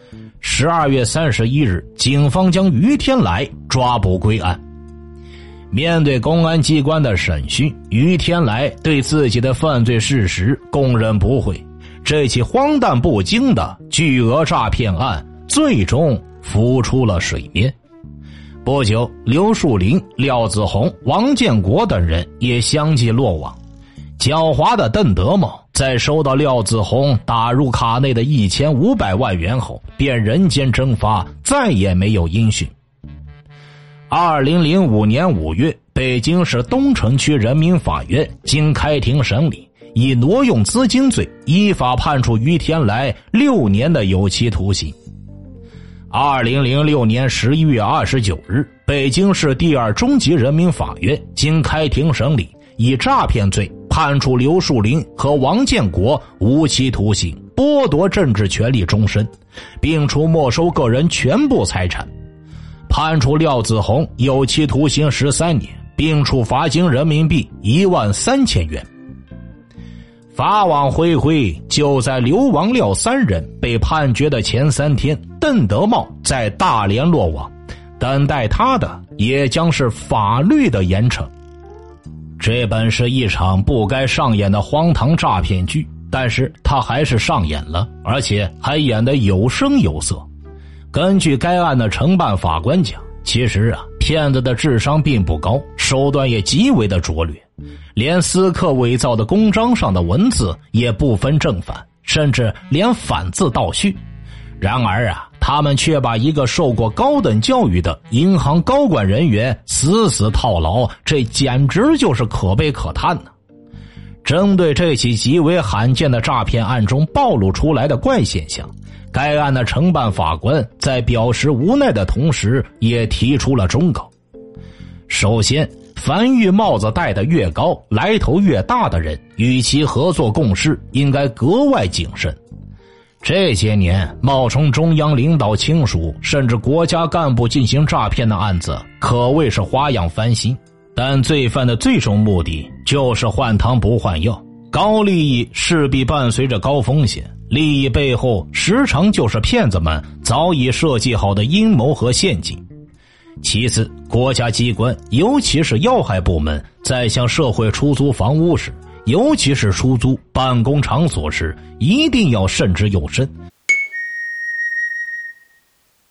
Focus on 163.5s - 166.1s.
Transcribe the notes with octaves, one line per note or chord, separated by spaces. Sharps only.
C#7
A#6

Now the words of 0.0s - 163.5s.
十二月三十一日，警方将于天来抓捕归案。面对公安机关的审讯，于天来对自己的犯罪事实供认不讳。这起荒诞不经的巨额诈骗案最终浮出了水面。不久，刘树林、廖子红、王建国等人也相继落网。狡猾的邓德茂在收到廖子红打入卡内的一千五百万元后，便人间蒸发，再也没有音讯。二零零五年五月，北京市东城区人民法院经开庭审理，以挪用资金罪依法判处于天来六年的有期徒刑。二零零六年十一月二十九日，北京市第二中级人民法院经开庭审理，以诈骗罪。判处刘树林和王建国无期徒刑，剥夺政治权利终身，并处没收个人全部财产；判处廖子红有期徒刑十三年，并处罚金人民币一万三千元。法网恢恢，就在刘王廖三人被判决的前三天，邓德茂在大连落网，等待他的也将是法律的严惩。这本是一场不该上演的荒唐诈骗剧，但是他还是上演了，而且还演得有声有色。根据该案的承办法官讲，其实啊，骗子的智商并不高，手段也极为的拙劣，连私刻伪造的公章上的文字也不分正反，甚至连反字倒叙。然而啊。他们却把一个受过高等教育的银行高管人员死死套牢，这简直就是可悲可叹呢。针对这起极为罕见的诈骗案中暴露出来的怪现象，该案的承办法官在表示无奈的同时，也提出了忠告：首先，凡遇帽子戴得越高、来头越大的人，与其合作共事，应该格外谨慎。这些年，冒充中央领导亲属甚至国家干部进行诈骗的案子可谓是花样翻新。但罪犯的最终目的就是换汤不换药，高利益势必伴随着高风险，利益背后时常就是骗子们早已设计好的阴谋和陷阱。其次，国家机关尤其是要害部门在向社会出租房屋时。尤其是出租办公场所时，一定要慎之又慎，